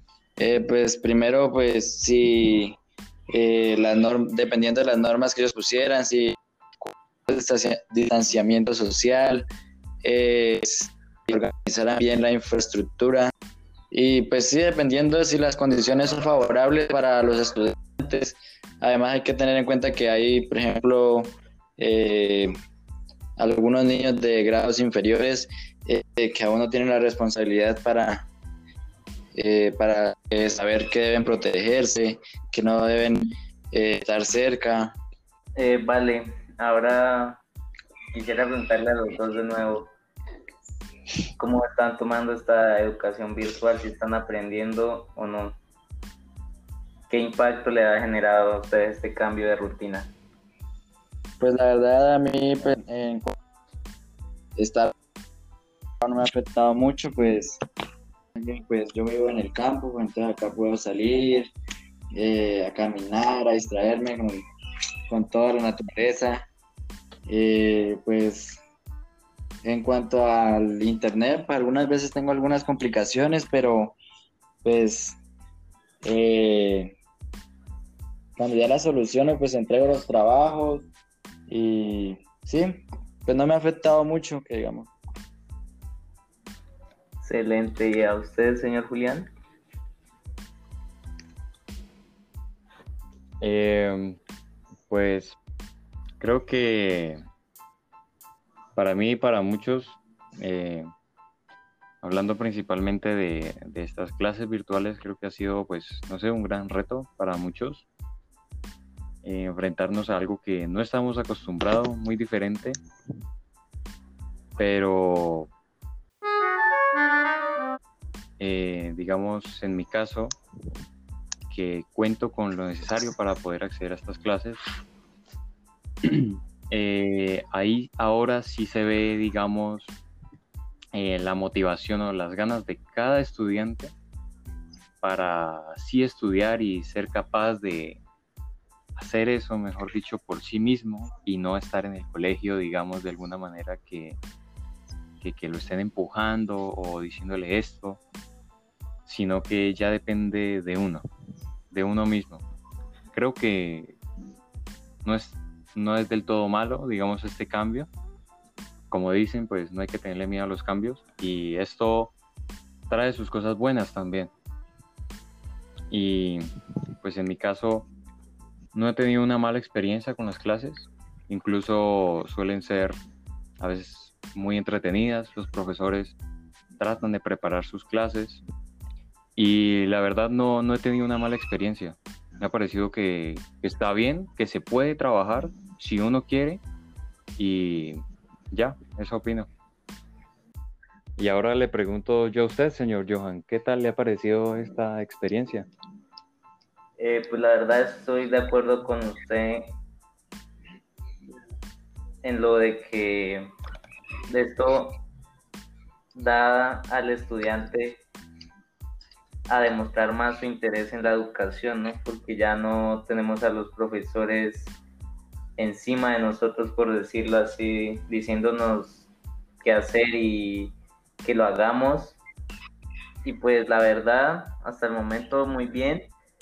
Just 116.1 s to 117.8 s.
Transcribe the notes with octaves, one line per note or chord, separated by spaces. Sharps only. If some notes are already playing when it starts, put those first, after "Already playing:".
G#4
F#4
A5
C#5
D4
D4
D#4
D5
C4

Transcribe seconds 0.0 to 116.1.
Eh, pues primero, pues si eh, dependiendo de las normas que ellos pusieran, si distanciamiento social, es organizar bien la infraestructura y pues sí, dependiendo de si las condiciones son favorables para los estudiantes. Además hay que tener en cuenta que hay, por ejemplo, eh, algunos niños de grados inferiores eh, que aún no tienen la responsabilidad para, eh, para saber que deben protegerse, que no deben estar cerca. vale, ahora quisiera preguntarle a los dos de nuevo, ¿cómo están tomando esta educación virtual? ¿Si están aprendiendo o no? ¿Qué impacto le ha generado a ustedes este cambio de rutina? Pues la verdad a mí pues, no me ha afectado mucho, pues, pues yo vivo en el campo, entonces acá puedo salir eh, a caminar, a distraerme con, toda la naturaleza. Eh, pues en cuanto al internet, pues, algunas veces tengo algunas complicaciones, pero pues eh, cuando ya la soluciono, pues entrego los trabajos y sí, pues no me ha afectado mucho, que digamos. Excelente. ¿Y a usted, señor Julián? Eh, pues creo que para mí y para muchos, eh, hablando principalmente de, estas clases virtuales, creo que ha sido, pues, no sé, un gran reto para muchos. eh, enfrentarnos a algo que no estamos acostumbrados, muy diferente, pero